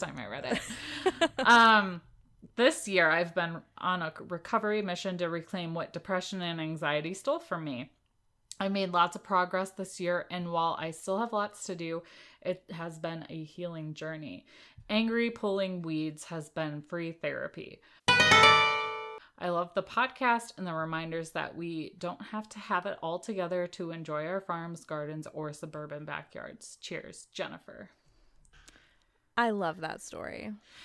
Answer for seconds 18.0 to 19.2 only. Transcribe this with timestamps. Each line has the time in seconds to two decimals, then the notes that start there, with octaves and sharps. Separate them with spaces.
18.08 B4
18.20 D#5
18.31 A4
18.43 D5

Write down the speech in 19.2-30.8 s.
I love the podcast and the reminders that we don't have to have it all together to enjoy our farms, gardens, or suburban backyards. Cheers, Jennifer. I love that story.